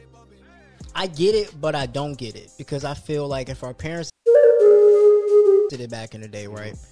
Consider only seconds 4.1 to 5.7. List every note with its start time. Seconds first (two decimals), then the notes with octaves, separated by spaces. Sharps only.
4.26 A#4
4.35 D5
4.44 A#4
4.60 G#4
5.28 G#4
5.45 G4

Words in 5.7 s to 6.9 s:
did it back in the day, mhm. right?